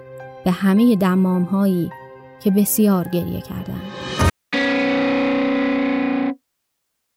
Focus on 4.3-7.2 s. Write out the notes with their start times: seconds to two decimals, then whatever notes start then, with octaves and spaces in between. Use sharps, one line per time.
4.54 B3 C#4